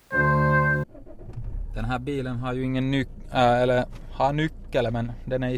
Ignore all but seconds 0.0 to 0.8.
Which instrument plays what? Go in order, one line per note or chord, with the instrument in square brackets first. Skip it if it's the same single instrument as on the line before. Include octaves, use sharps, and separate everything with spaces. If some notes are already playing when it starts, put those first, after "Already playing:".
[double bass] D2 [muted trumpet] C5